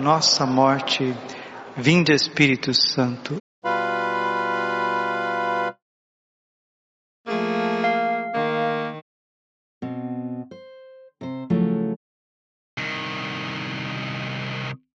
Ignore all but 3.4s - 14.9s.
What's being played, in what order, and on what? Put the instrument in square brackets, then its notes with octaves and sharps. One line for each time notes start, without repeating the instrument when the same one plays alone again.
[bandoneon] B2 G3 F4 B4 F5 B5
[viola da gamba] F3 A3 G#4 [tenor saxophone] A#3
[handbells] F5
[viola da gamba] D#3 [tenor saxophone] A#3
[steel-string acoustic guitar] B2 B3 C4
C5
C3 C5
C#3 F3 F#3 A3 E4
[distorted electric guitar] C2 D#3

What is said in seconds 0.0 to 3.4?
nossa morte. Vinde Espírito Santo,